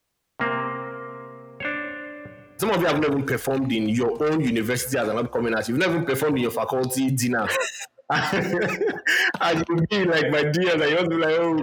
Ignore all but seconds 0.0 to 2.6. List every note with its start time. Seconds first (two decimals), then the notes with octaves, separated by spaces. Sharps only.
0.40 C3 A#3 C4
1.60 D4 C5 C#5